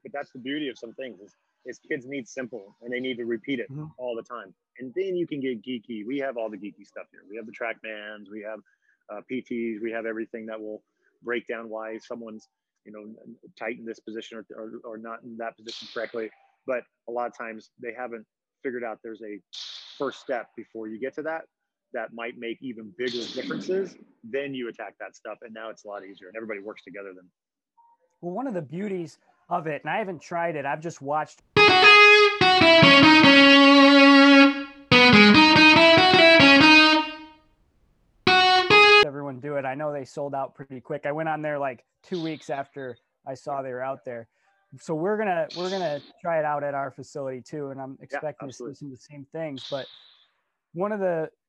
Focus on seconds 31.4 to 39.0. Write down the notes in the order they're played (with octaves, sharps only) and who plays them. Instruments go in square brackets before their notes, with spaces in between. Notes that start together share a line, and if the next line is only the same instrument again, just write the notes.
[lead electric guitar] G#4
F#4
G#4
F#4
E4
C#4
D#4
C#4
B3
G#3
D#4
D#4
E4
F#4
F#4
E4
C#4
D#4
F#4
G#4